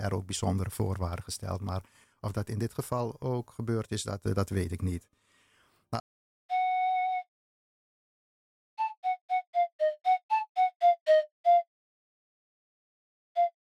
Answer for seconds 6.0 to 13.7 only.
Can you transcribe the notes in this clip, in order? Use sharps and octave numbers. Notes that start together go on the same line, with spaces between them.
F#5
A5
F#5
F#5
F5
D#5
F#5
A5
F#5
F5
D#5
F5
F5